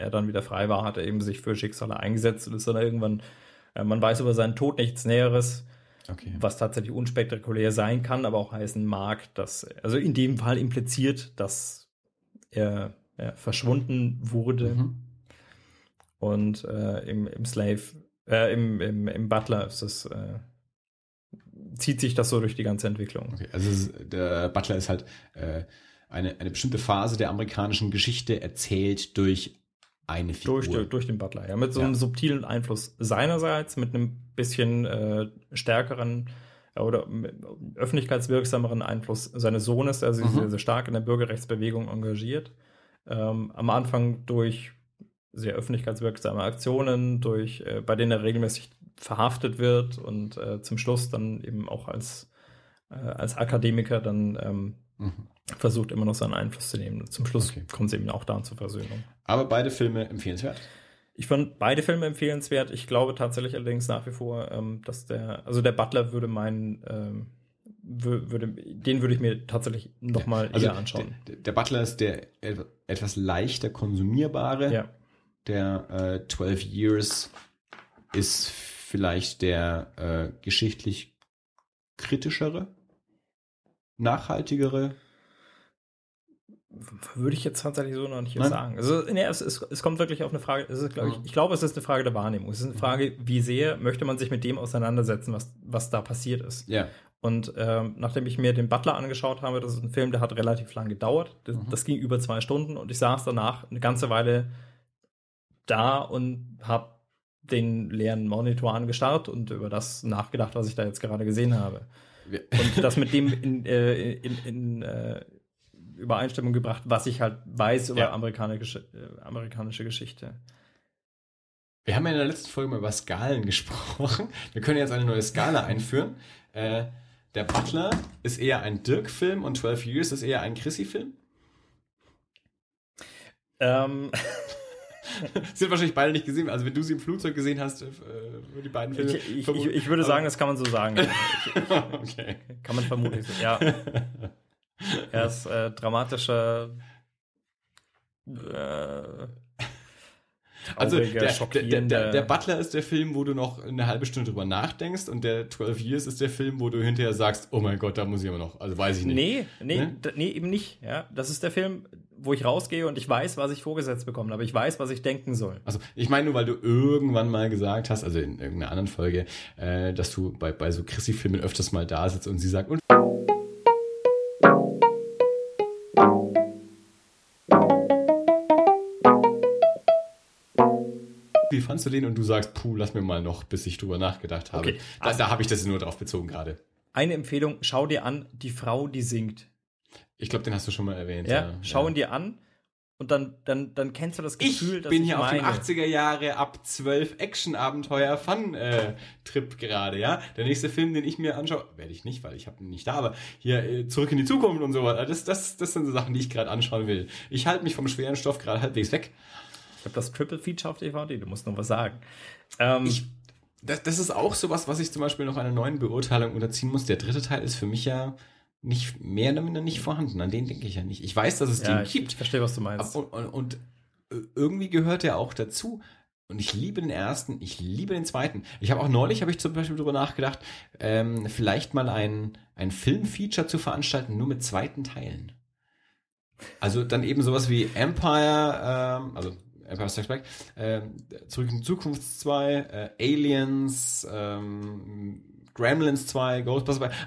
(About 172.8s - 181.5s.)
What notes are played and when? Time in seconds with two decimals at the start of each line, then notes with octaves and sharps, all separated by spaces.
172.90 A#2 G3 B3 D#5
173.28 G#4
173.66 A#4
174.05 B4
174.43 C#3 E3 G3 A#3 C#5
174.82 A#4
175.20 B4
175.59 G#4
175.97 G#2 G3 A#3 G4
176.35 E4
177.51 G#2 E3 G3 B3 C#4
177.62 D#4
177.70 C#4
177.90 C#4
178.08 D#4
178.28 E4
178.50 D#4
178.58 E4
178.67 G4
179.05 B2 G#3 B3 G#4
179.24 A#4
179.43 B4
179.62 E5
179.88 E5
180.58 B2 A#3
181.35 D#5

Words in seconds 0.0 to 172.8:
er dann wieder frei war, hat er eben sich für Schicksale eingesetzt und ist dann irgendwann, äh, man weiß über seinen Tod nichts Näheres. Okay. Was tatsächlich unspektakulär sein kann, aber auch heißen mag, dass, also in dem Fall impliziert, dass er, er verschwunden wurde. Mhm. Und äh, im, im Slave, äh, im, im, im Butler ist das, äh, zieht sich das so durch die ganze Entwicklung. Okay, also der Butler ist halt äh, eine, eine bestimmte Phase der amerikanischen Geschichte erzählt durch eine Figur. Durch, durch den Butler, ja. Mit so einem ja. subtilen Einfluss seinerseits, mit einem bisschen äh, stärkeren äh, oder öffentlichkeitswirksameren Einfluss seines Sohnes, der sich mhm. sehr, sehr stark in der Bürgerrechtsbewegung engagiert. Ähm, am Anfang durch sehr öffentlichkeitswirksame Aktionen, durch äh, bei denen er regelmäßig verhaftet wird und äh, zum Schluss dann eben auch als äh, als Akademiker dann ähm, mhm. versucht immer noch seinen Einfluss zu nehmen. Zum Schluss okay. kommt es eben auch da zur Versöhnung. Aber beide Filme empfehlenswert. Ich fand beide Filme empfehlenswert. Ich glaube tatsächlich allerdings nach wie vor, ähm, dass der, also der Butler würde meinen, ähm, würde, den würde ich mir tatsächlich nochmal ja, also eher anschauen. Der, der, Butler ist der etwas leichter konsumierbare. Ja. Der äh, 12 Years ist vielleicht der äh, geschichtlich kritischere nachhaltigere? Würde ich jetzt tatsächlich so noch nicht Nein? sagen. Also, nee, es, es, es kommt wirklich auf eine Frage, es ist, glaub ich, ich glaube, es ist eine Frage der Wahrnehmung. Es ist eine Frage, wie sehr möchte man sich mit dem auseinandersetzen, was, was da passiert ist. Ja. Und ähm, nachdem ich mir den Butler angeschaut habe, das ist ein Film, der hat relativ lang gedauert. Das, mhm. das ging über zwei Stunden und ich saß danach eine ganze Weile da und habe den leeren Monitor angestarrt und über das nachgedacht, was ich da jetzt gerade gesehen habe. Und das mit dem in, äh, in, in äh, Übereinstimmung gebracht, was ich halt weiß über ja. amerikanische, äh, amerikanische Geschichte. Wir haben ja in der letzten Folge mal über Skalen gesprochen. Wir können jetzt eine neue Skala einführen. Äh, der Butler ist eher ein Dirk-Film und 12 Years ist eher ein Chrissy-Film. Ähm. Sind wahrscheinlich beide nicht gesehen. Also wenn du sie im Flugzeug gesehen hast, äh, die beiden Filme. Ich, ich, ich, ich würde sagen, das kann man so sagen. okay. Kann man vermutlich so, ja. Er ist äh, dramatischer äh, also der, der, der, der, Butler ist der Film, wo du noch eine halbe Stunde drüber nachdenkst und der 12 Years ist der Film, wo du hinterher sagst, oh mein Gott, da muss ich aber noch, also weiß ich nicht. Nee, nee, ne? nee eben nicht. Ja, Das ist der Film, wo ich rausgehe und ich weiß, was ich vorgesetzt bekomme, aber ich weiß, was ich denken soll. Also ich meine nur, weil du irgendwann mal gesagt hast, also in irgendeiner anderen Folge, äh, dass du bei, bei so Chrissy-Filmen öfters mal da sitzt und sie sagt, und